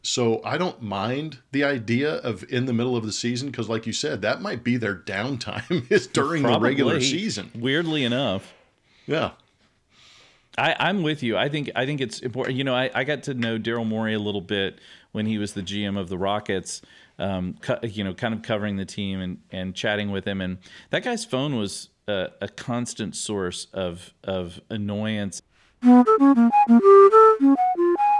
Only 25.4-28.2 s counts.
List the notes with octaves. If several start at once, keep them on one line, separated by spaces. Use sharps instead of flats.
B3
A4
C#4
A#3
G#5
A#3
G4
A4
C#4
F#5
F4
G#5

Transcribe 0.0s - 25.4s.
So I don't mind the idea of in the middle of the season because like you said that might be their downtime is during the regular season. Weirdly enough. Yeah I, I'm with you. I think I think it's important. You know, I, I got to know Daryl Morey a little bit when he was the GM of the Rockets. Um, you know, kind of covering the team and, and chatting with him, and that guy's phone was a, a constant source of of annoyance.